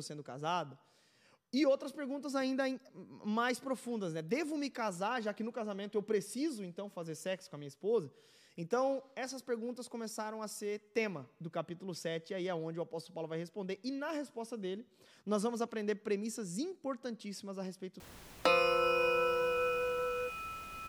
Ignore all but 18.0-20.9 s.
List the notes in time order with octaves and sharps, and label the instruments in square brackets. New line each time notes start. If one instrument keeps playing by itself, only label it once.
[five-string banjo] F3 [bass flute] B4 [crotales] E6 D#7